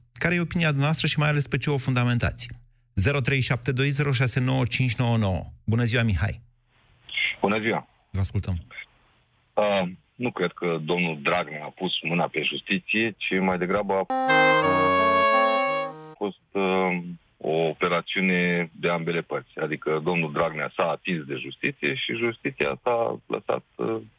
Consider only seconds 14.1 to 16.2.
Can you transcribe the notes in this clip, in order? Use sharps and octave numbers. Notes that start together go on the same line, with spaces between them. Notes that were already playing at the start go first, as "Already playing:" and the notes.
Already playing: C4
D#3 C5
F#2 C#5
A3
C4
D#3